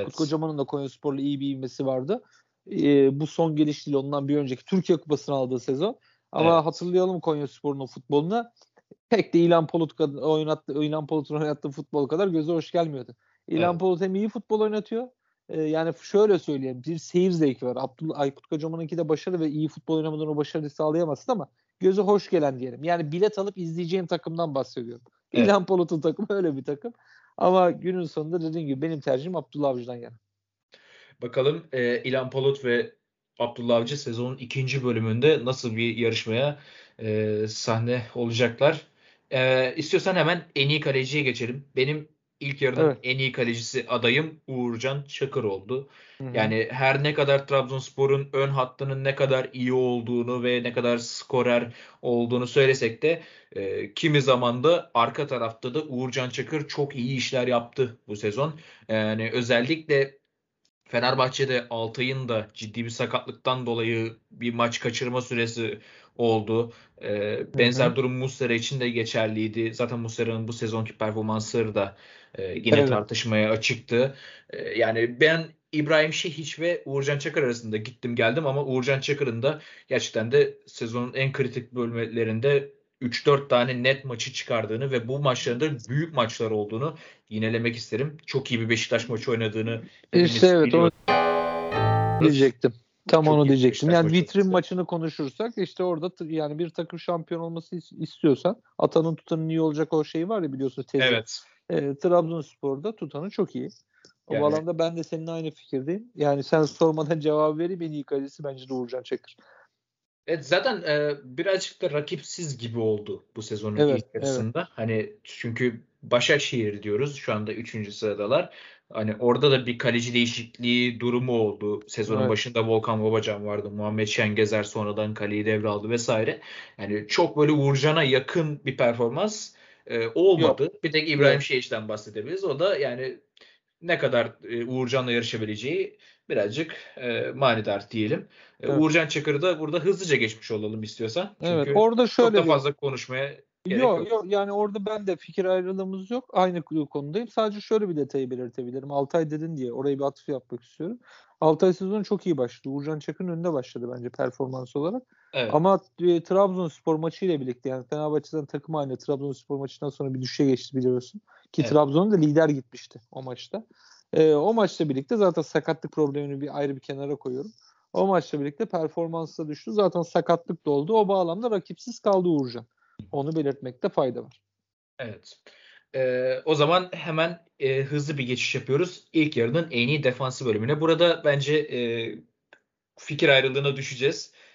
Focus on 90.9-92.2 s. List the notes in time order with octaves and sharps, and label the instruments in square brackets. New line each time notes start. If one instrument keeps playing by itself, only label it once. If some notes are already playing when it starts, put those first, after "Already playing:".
[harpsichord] E2 G#4 G5 [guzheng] C5 D5 F#5
[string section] A1 [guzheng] G4 A4 D#5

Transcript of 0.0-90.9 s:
Aykut Kocaman'ın da Konya Spor'la iyi bir ivmesi vardı. E, bu son geliş değil ondan bir önceki Türkiye Kupası'nı aldığı sezon. Ama Evet. hatırlayalım Konya Spor'un futboluna. Pek de İlhan Polut kadar oynattı, İlhan Polut'un oynattığı futbol kadar göze hoş gelmiyordu. İlhan Evet. Polut hem iyi futbol oynatıyor. E, yani şöyle söyleyeyim. Bir seyir zevki var. Abdullah Aykut Kocaman'ınki de başarı ve iyi futbol oynamadan o başarıyı sağlayamazsın ama göze hoş gelen diyelim. Yani bilet alıp izleyeceğim takımdan bahsediyorum. Evet. İlhan Polut'un takımı öyle bir takım. Ama günün sonunda dediğim gibi benim tercihim Abdullah Avcı'dan yana. Bakalım e, İlhan Polut ve Abdullah Avcı sezonun ikinci bölümünde nasıl bir yarışmaya e, sahne olacaklar. E, istiyorsan hemen en iyi kaleciye geçelim. Benim ilk yarının Evet. en iyi kalecisi adayım Uğurcan Çakır oldu. Hı hı. Yani her ne kadar Trabzonspor'un ön hattının ne kadar iyi olduğunu ve ne kadar skorer olduğunu söylesek de e, kimi zaman da arka tarafta da Uğurcan Çakır çok iyi işler yaptı bu sezon. Yani özellikle Fenerbahçe'de Altay'ın da ciddi bir sakatlıktan dolayı bir maç kaçırma süresi oldu. Ee, benzer durum Muslera için de geçerliydi. Zaten Muslera'nın bu sezonki performansları da e, yine Evet. tartışmaya açıktı. Ee, yani ben İbrahim Şehiç ve Uğurcan Çakır arasında gittim geldim ama Uğurcan Çakır'ın da gerçekten de sezonun en kritik bölümlerinde 3-4 tane net maçı çıkardığını ve bu maçların da büyük maçlar olduğunu yinelemek isterim. Çok iyi bir Beşiktaş maçı oynadığını İşte evet biliyoruz.